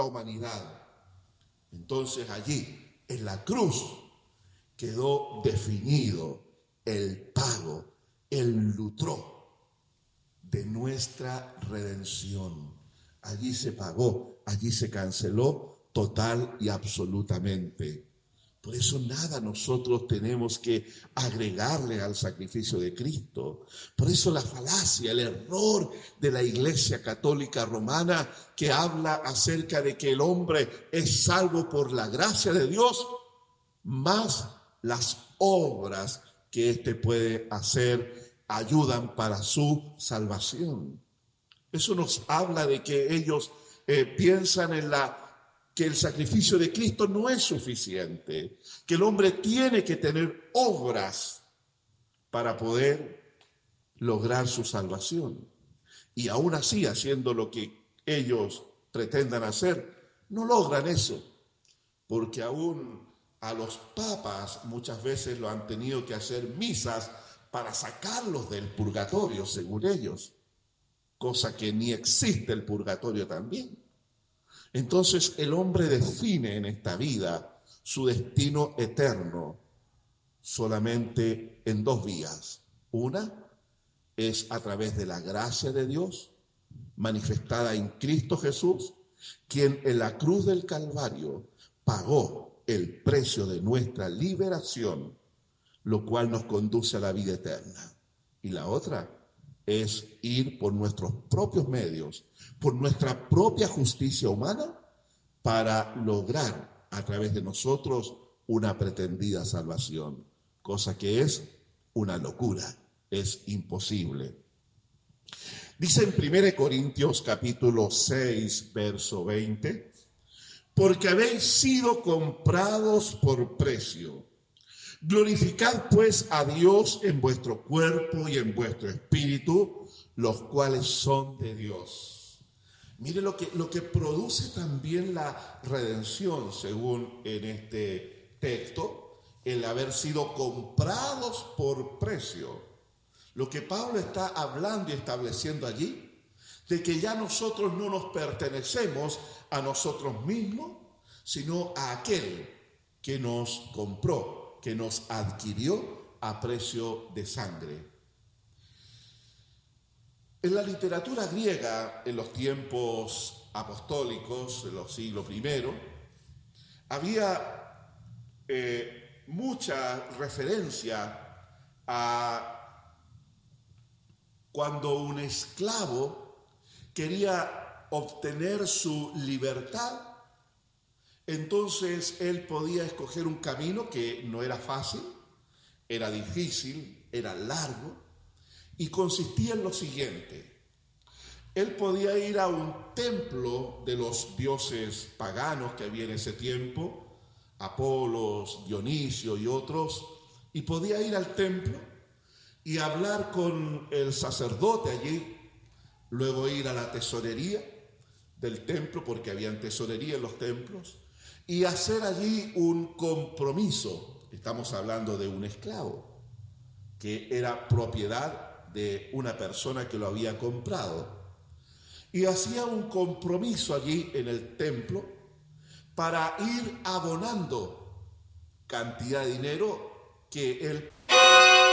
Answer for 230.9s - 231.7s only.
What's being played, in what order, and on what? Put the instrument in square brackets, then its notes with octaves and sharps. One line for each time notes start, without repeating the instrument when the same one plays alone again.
[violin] F#4 C5 [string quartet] D#6 F#6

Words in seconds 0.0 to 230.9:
humanidad. Entonces allí, en la cruz, quedó definido el pago el lutro de nuestra redención. Allí se pagó, allí se canceló total y absolutamente. Por eso nada nosotros tenemos que agregarle al sacrificio de Cristo. Por eso la falacia, el error de la Iglesia Católica Romana que habla acerca de que el hombre es salvo por la gracia de Dios, más las obras que éste puede hacer ayudan para su salvación. Eso nos habla de que ellos eh, piensan en la que el sacrificio de Cristo no es suficiente, que el hombre tiene que tener obras para poder lograr su salvación. Y aún así, haciendo lo que ellos pretendan hacer, no logran eso, porque aún a los papas muchas veces lo han tenido que hacer misas para sacarlos del purgatorio, según ellos, cosa que ni existe el purgatorio también. Entonces el hombre define en esta vida su destino eterno solamente en dos vías. Una es a través de la gracia de Dios manifestada en Cristo Jesús, quien en la cruz del Calvario pagó el precio de nuestra liberación, lo cual nos conduce a la vida eterna. Y la otra es ir por nuestros propios medios, por nuestra propia justicia humana, para lograr a través de nosotros una pretendida salvación, cosa que es una locura, es imposible. Dice en 1 Corintios capítulo 6, verso 20, porque habéis sido comprados por precio. Glorificad pues a Dios en vuestro cuerpo y en vuestro espíritu, los cuales son de Dios. Mire lo que, lo que produce también la redención, según en este texto, el haber sido comprados por precio. Lo que Pablo está hablando y estableciendo allí, de que ya nosotros no nos pertenecemos a nosotros mismos, sino a aquel que nos compró, que nos adquirió a precio de sangre. En la literatura griega, en los tiempos apostólicos, en los siglos I, había eh, mucha referencia a cuando un esclavo quería obtener su libertad, entonces él podía escoger un camino que no era fácil, era difícil, era largo, y consistía en lo siguiente. Él podía ir a un templo de los dioses paganos que había en ese tiempo, Apolos, Dionisio y otros, y podía ir al templo y hablar con el sacerdote allí, luego ir a la tesorería del templo, porque había tesorería en los templos, y hacer allí un compromiso. Estamos hablando de un esclavo, que era propiedad de una persona que lo había comprado. Y hacía un compromiso allí en el templo para ir abonando cantidad de dinero que él